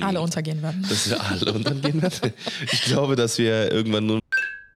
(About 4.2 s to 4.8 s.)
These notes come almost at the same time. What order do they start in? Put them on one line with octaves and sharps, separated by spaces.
G6 E7 G#6